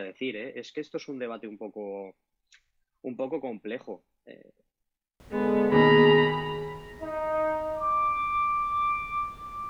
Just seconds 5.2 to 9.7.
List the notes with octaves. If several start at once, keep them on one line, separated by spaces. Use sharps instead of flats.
D3 G#3 B3
D#2 B2 G#4 A#5 B5
D#4
D6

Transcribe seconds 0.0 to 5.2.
decir, ¿eh? Es que esto es un debate un poco, un poco complejo. Eh,